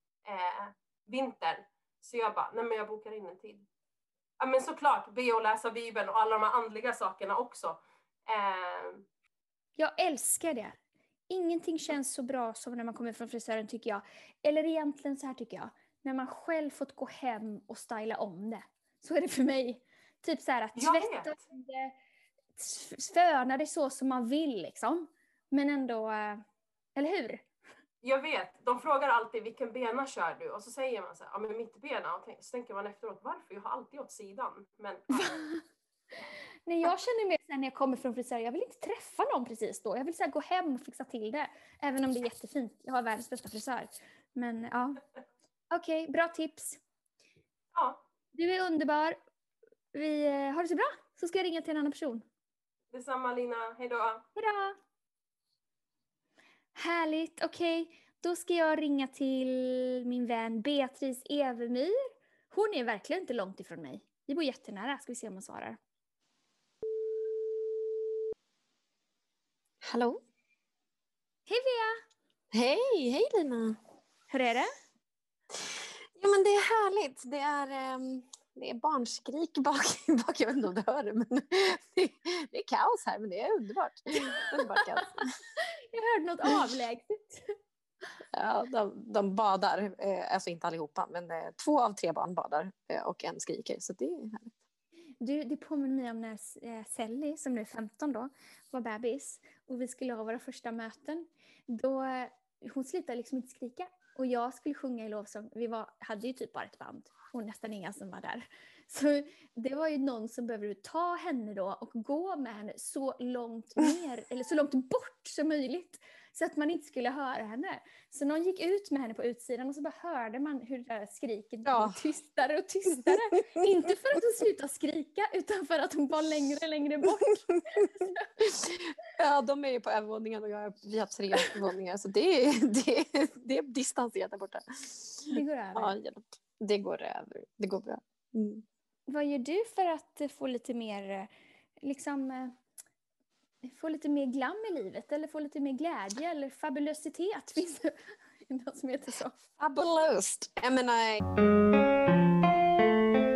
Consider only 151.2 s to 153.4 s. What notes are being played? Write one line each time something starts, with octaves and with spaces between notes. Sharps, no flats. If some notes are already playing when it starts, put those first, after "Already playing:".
Already playing: F#2
G#3
C#4
F3
F4
A3
C4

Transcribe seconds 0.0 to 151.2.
eh, vintern. Så jag bara, nej men jag bokar in en tid. Ja men såklart, be och läsa bibeln och alla de här andliga sakerna också. Eh, Jag älskar det. Ingenting känns så bra som när man kommer från frisören tycker jag. Eller egentligen så här tycker jag. När man själv fått gå hem och styla om det. Så är det för mig. Typ så här att tvätta det, föna det så som man vill liksom. Men ändå, eh, eller hur? Jag vet, de frågar alltid vilken bena kör du? Och så säger man så här, ja men mittbena. Och tänk- så tänker man efteråt, varför? Jag har alltid åt sidan. Men Nej, jag känner mer sen när jag kommer från frisören, jag vill inte träffa någon precis då. Jag vill så gå hem och fixa till det. Även om det är jättefint. Jag har världens bästa frisör. Men ja. Okej, bra tips. ja, Du är underbar. Vi eh, har det så bra. Så ska jag ringa till en annan person. detsamma Lina, hejdå. Hejdå! Härligt, okej. Då ska jag ringa till min vän Beatrice Evemyr. Hon är verkligen inte långt ifrån mig. Vi bor jättenära. Ska vi se om hon svarar. Hallå? Hej Bea! Hej, hej Lina! Hur är det? Jo men det är härligt. Det är, ehm, det är barnskrik bak, bak. Jag vet inte om du hör det men det, det är kaos här men det är underbart. underbart kaos. Jag hörde något avlägset. Ja, de, de badar, eh, alltså inte allihopa men eh, två av tre barn badar eh, och en skriker så det är härligt. Du, det påminner mig om när Sally, som nu är 15 då, var bebis och vi skulle ha våra första möten. Då, hon slutade liksom inte skrika. och jag skulle sjunga i lovsång. Vi var, hade ju typ bara ett band och nästan inga som var där. Så det var ju någon som behövde ta henne då och gå med henne så långt ner, eller så långt bort som möjligt. Så att man inte skulle höra henne. Så någon gick ut med henne på utsidan och så bara hörde man hur det där skriket Ja. blev tystare och tystare. inte för att hon slutade skrika utan för att hon var längre och längre bort. Ja, de är ju på övervåningen och jag är, vi har tre våningar så det är, det är, det är distanserat där borta. Det går över. Ja. Det går över. Det går bra. Mm. Vad gör du för att eh, få lite mer, eh, liksom, eh, få lite mer glam i livet eller få lite mer glädje eller fabulositet? Finns det något som heter så? Fabulöst! Jag menar,